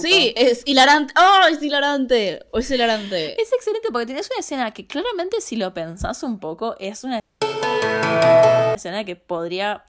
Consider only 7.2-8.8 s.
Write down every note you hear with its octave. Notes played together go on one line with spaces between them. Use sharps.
A4
B3
A2
E3
B2
A4